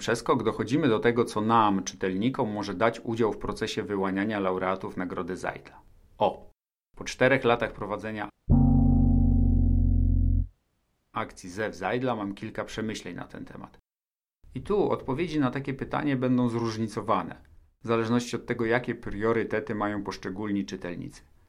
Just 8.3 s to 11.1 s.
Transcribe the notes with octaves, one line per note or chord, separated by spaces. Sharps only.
F1 C#3 A#3 C4